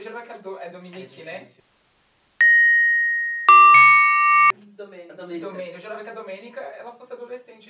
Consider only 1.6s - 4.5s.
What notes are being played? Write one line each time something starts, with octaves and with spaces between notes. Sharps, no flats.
A#6
D6
C#7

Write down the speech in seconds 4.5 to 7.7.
Domênico. A Domênica. Domênica. Eu jurava que a Domênica ela fosse adolescente,